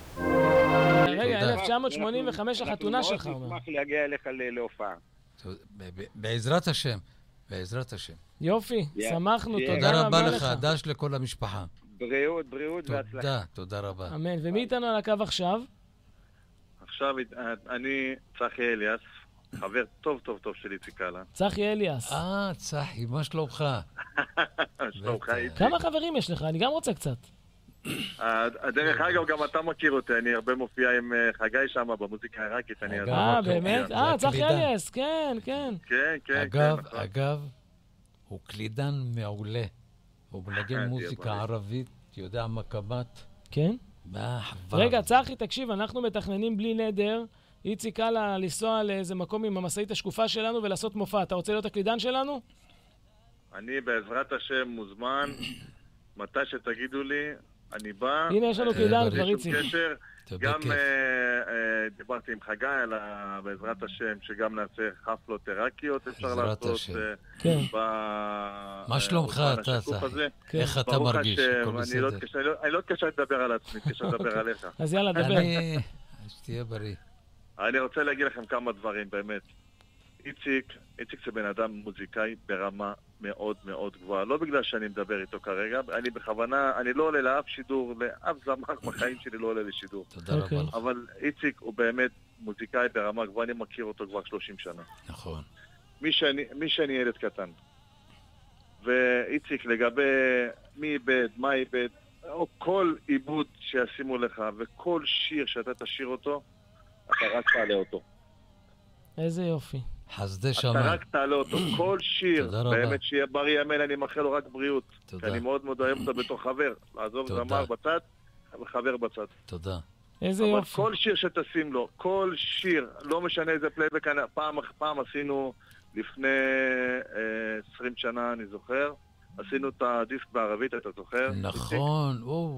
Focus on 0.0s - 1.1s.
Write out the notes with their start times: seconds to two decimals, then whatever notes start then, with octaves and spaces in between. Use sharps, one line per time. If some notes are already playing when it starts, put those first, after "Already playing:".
0.15 F2 D#3 C5
0.68 F5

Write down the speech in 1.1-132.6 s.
הרגע, תודה. 1985 החתונה שלך, אנחנו אומר. מאוד נשמח להגיע אליך ל- להופעה. בעזרת השם, בעזרת השם. יופי, שמחנו, תודה תודה רבה רבה לך, לך. דש לכל המשפחה. בריאות, בריאות והצלחה. תודה, תודה רבה. אמן. ומי איתנו על הקו עכשיו? עכשיו, אני צחי אליאס, חבר טוב טוב טוב של איציק קאלה. צחי אליאס. אה, צחי, מה שלומך? שלומך איציק. כמה חברים יש לך? אני גם רוצה קצת. אה, דרך אגב, גם אתה מכיר אותי, אני הרבה מופיע עם אה, חגי שם במוזיקה העיראקית, אה, באמת? אה, צחי. אליאס, כן, כן. כן, כן, אגב, כן, נכון. אגב, הוא קלידן מעולה. הוא מנגן תהיה מוזיקה. ערבית, יודע מקבת. כן? מה, חבל. רגע, צחי, תקשיב, אנחנו מתכננים בלי נדר, איציק קאלה לנסוע לאיזה מקום עם המשאית השקופה שלנו ולעשות מופע. אתה רוצה להיות הקלידן שלנו? אני בעזרת השם מוזמן, מתי שתגידו לי, אני בא. הנה, יש לנו אה, בלי כבר, איציק. גם. אה, אה, דיברתי עם חגי על ה... בעזרת השם, שגם נעשה חפלות עיראקיות, אפשר בעזרת לעשות. השם. אה, כן. ב... מה שלומך אתה, צחי? הזה. איך אתה ברוך מרגיש? השם, אני לא אני לא- אני לא לדבר על עצמי, אתקשה לדבר עליך. אז יאללה, דבר. שתהיה בריא. אני רוצה להגיד לכם כמה דברים, באמת. איציק, איציק זה בן אדם מוזיקאי ברמה מאוד מאוד גבוהה. לא בגלל שאני מדבר איתו כרגע, אני בכוונה, אני לא עולה לאף שידור, לאף זמר בחיים שלי לא עולה לשידור. תודה רבה אוקיי. לך. אבל איציק הוא באמת מוזיקאי ברמה גבוהה, אני מכיר אותו כבר 30 שנה. נכון. מי שאני, מי שאני ילד קטן. ואיציק, לגבי מי איבד, מה איבד, או כל עיבוד שישימו לך, וכל שיר שאתה תשאיר אותו, אתה רק תעלה אותו. איזה יופי. חסדי אתה שמיים. רק תעלה אותו. כל שיר, תודה רבה. באמת שיהיה בריא אמן, אני מאחל לו רק בריאות. תודה. כי אני מאוד מאוד אוהב אותו בתור חבר. לעזוב. זמר בצד, וחבר בצד. תודה. איזה אבל יופי. כל שיר שתשים לו, כל שיר, לא משנה איזה פלייבק, פעם פעם עשינו לפני אה, 20 שנה, אני זוכר, עשינו את הדיסק בערבית, אתה זוכר? נכון, או